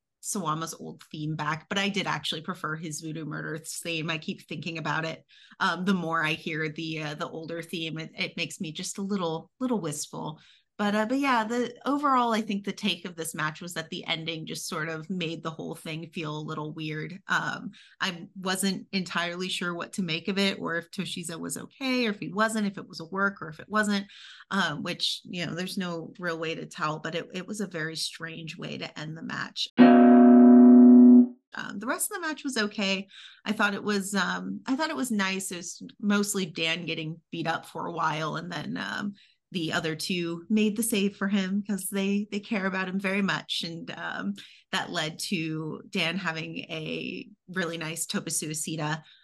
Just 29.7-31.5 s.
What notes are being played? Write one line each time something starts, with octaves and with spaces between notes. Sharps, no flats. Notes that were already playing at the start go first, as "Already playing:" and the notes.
B3 C#4 F#4 D5 D#5 F5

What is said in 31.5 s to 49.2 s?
Um the rest of the match was okay. I thought it was um i thought it was nice. It was mostly dan getting beat up for a while and then um the other two made the save for him because they they care about him very much and um, that led to dan having a really nice tope suicida